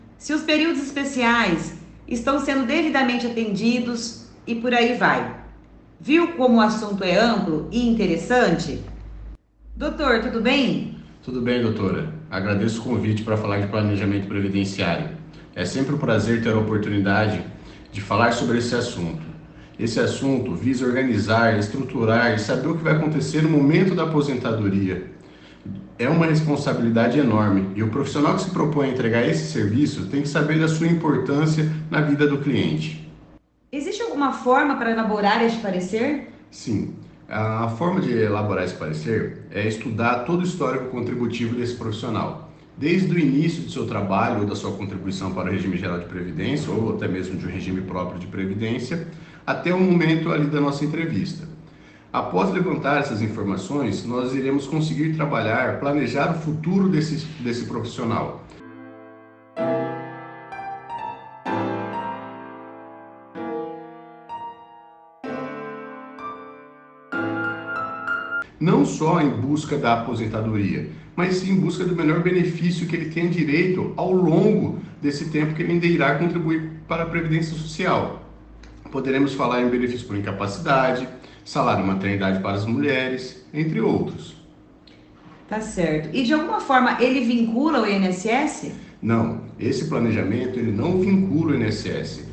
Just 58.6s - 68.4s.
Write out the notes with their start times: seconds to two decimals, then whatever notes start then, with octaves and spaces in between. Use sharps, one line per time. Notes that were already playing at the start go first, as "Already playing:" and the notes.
Already playing: A2 C4
59.57 C3 E3 A#3 E5
60.52 G5
60.90 A#5
60.98 A5
61.46 A2 E3 G3 C4 A5
61.93 A#5
63.35 E3 A#3
64.29 A#5
65.24 D3 A3 C4
66.19 D6
67.12 A2 E3 A3 C4 F6
67.44 F6
67.76 E6
68.07 F6